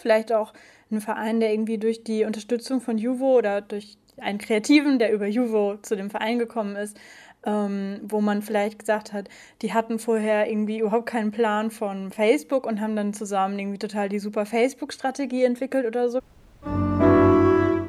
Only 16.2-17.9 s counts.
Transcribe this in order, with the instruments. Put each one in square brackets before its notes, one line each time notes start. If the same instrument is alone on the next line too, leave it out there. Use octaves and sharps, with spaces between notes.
[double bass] F#1 D4
[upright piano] G2 [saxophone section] E4 [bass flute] F#4